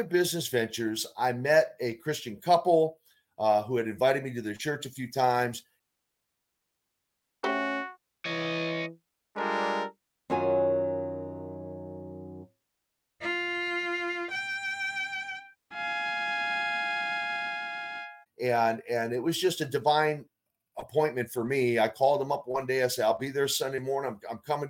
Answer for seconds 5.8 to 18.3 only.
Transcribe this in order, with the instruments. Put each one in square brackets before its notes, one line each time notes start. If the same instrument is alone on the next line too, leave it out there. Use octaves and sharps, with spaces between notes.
[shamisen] A3 G4 C5 [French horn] C#4 [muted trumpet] F#4
[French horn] E3 [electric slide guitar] C#5 D#5
[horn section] G3 G#3 D4 F4 A4 A#4
[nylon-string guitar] F#2 D#3 F#3 F4 F#4 G#5
[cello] F4
G5
[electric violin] F5 G#5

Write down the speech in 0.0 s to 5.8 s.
business ventures, I met a Christian couple uh, who had invited me to their church a few times,